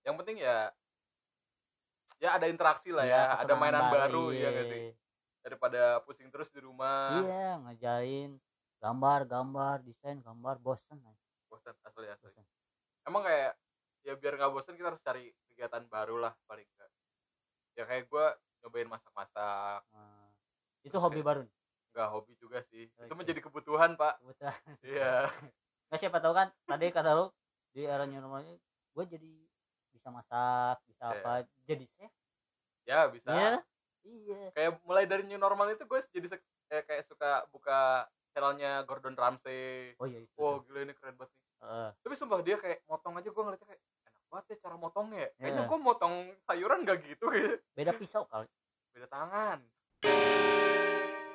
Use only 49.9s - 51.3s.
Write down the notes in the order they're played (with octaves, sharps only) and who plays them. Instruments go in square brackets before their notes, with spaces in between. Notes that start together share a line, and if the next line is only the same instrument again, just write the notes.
[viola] D#4 G4 [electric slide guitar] G#4 C#5 D5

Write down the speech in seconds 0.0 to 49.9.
Yang penting ya ya ada interaksi lah Iya, ya. Ada mainan baru ya gak iya. sih? Daripada pusing terus di rumah. Iya ngajarin gambar gambar desain gambar bosan aja, asli asli. Bosan emang kayak ya biar nggak bosan kita harus cari kegiatan baru lah paling enggak ya kayak gue nyobain masak-masak. Nah, itu Terus hobi kayak- baru? Nggak hobi juga sih. Itu Oke. menjadi kebutuhan pak. Kebetulan iya. Nggak siapa tahu kan tadi kata lu di era new normal ini gue jadi bisa masak bisa Iya. apa jadi chef. Ya bisa. Iya iya. Kayak mulai dari new normal itu gue jadi eh, kayak suka buka channelnya Gordon Ramsay. Oh iya itu wow gila ini keren banget nih Heeh. tapi sumpah dia kayak motong aja gue ngeliatnya kayak enak banget ya cara motongnya ya. kayaknya Iya. gue motong sayuran gak gitu kayak. Beda pisau kali. Beda tangan.